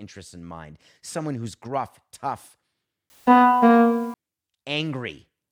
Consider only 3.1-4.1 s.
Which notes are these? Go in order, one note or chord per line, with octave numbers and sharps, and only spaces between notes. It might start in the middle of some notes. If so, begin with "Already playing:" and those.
B3
A#3